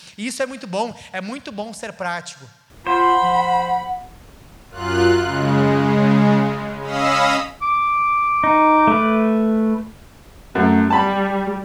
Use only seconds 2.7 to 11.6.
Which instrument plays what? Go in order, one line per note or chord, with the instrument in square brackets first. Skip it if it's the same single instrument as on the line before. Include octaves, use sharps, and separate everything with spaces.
[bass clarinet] F4 [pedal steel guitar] C5 [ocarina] F#5 [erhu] B5
[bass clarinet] F3
[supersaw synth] F#2 F4 F#6
C#3 G#3
C#4 D#5 F5 B5 D#6 E6
[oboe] D6
[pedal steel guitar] D#4
A3 B4
[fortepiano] F#2 [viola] A3
[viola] G3 [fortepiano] A5 B5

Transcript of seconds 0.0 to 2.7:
E isso é muito bom, é muito bom ser prático.